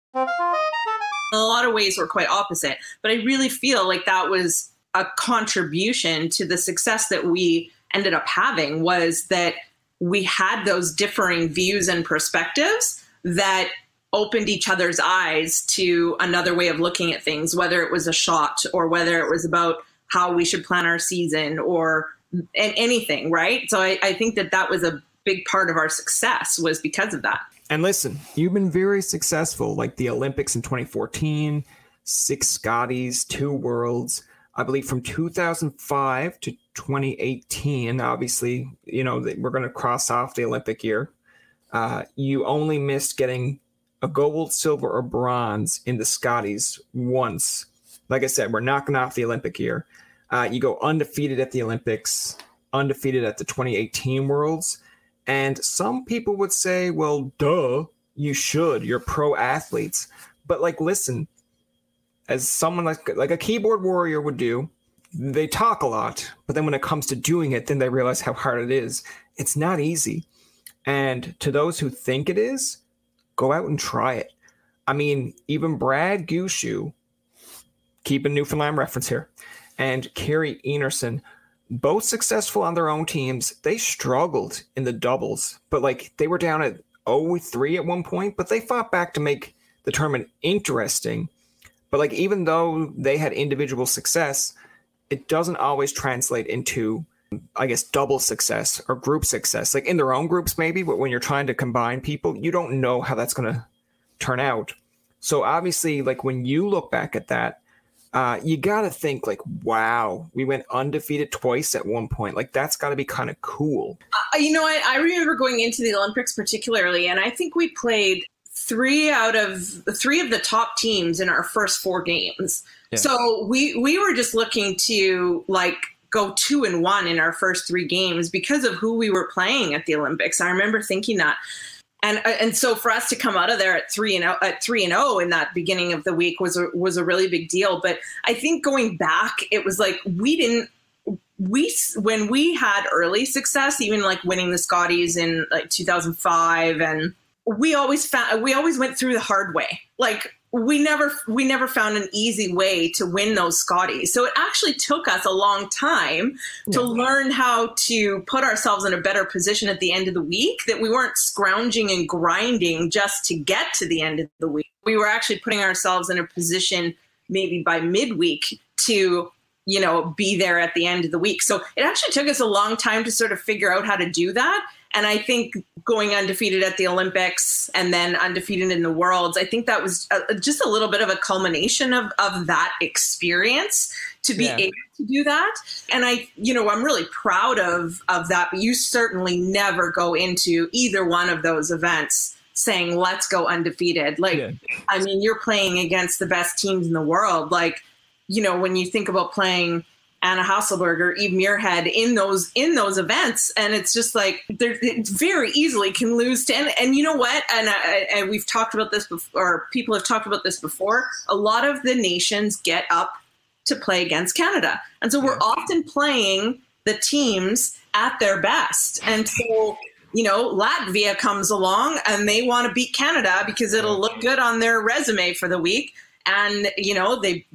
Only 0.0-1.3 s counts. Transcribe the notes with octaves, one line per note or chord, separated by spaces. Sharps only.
C4
F5
F4
D#5
A#5
A4
G#5
D6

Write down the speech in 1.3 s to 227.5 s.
a lot of ways we're quite opposite but i really feel like that was a contribution to the success that we ended up having was that we had those differing views and perspectives that opened each other's eyes to another way of looking at things whether it was a shot or whether it was about how we should plan our season or anything right? So I, I think that that was a big part of our success was because of that and listen, you've been very successful, like the Olympics in 2014, six Scotties, two Worlds. I believe from 2005 to 2018. Obviously, you know we're going to cross off the Olympic year. Uh, you only missed getting a gold, silver, or bronze in the Scotties once. Like I said, we're knocking off the Olympic year. Uh, you go undefeated at the Olympics, undefeated at the 2018 Worlds, and some people would say, well, duh, you should. You're pro athletes. But like, listen, as someone like like a keyboard warrior would do, they talk a lot, but then when it comes to doing it, then they realize how hard it is. It's not easy. And to those who think it is, go out and try it. I mean, even Brad Gushue, keep a Newfoundland reference here, and Kerri Einarson both successful on their own teams. They struggled in the doubles, but like they were down at 0-3 at one point, but they fought back to make the tournament interesting. But like even though they had individual success, it doesn't always translate into I guess double success or group success. Like in their own groups maybe, but when you're trying to combine people, you don't know how that's going to turn out. So obviously like when you look back at that, uh, you got to think like, wow, we went undefeated twice at one point. Like that's got to be kind of cool. Uh, you know, I, I remember going into the Olympics particularly, and I think we played three out of three of the top teams in our first four games. Yeah. So we we were just looking to like go two and one in our first three games because of who we were playing at the Olympics. I remember thinking that and uh, and so for us to come out of there at three and at three and zero oh in that beginning of the week was a, was a really big deal. But I think going back, it was like we didn't we when we had early success, even like winning the Scotties in like 2005, and we always found we always went through the hard way. Like we never we never found an easy way to win those Scotties. So it actually took us a long time to yeah. learn how to put ourselves in a better position at the end of the week that we weren't scrounging and grinding just to get to the end of the week. We were actually putting ourselves in a position maybe by midweek to you know be there at the end of the week. So it actually took us a long time to sort of figure out how to do that. And I think going undefeated at the Olympics and then undefeated in the Worlds, I think that was a, just a little bit of a culmination of, of that experience to be yeah. able to do that. And I, you know, I'm really proud of, of that. But you certainly never go into either one of those events saying, let's go undefeated. Like, yeah. I mean, you're playing against the best teams in the world. Like, you know, when you think about playing– Anna Hasselborg, Eve Muirhead in those in those events, and it's just like it very easily can lose to. And, and you know what? And, I, and we've talked about this before, or people have talked about this before. A lot of the nations get up to play against Canada, and so we're often playing the teams at their best, and so you know, Latvia comes along and they want to beat Canada because it'll look good on their resume for the week. And, you know, they,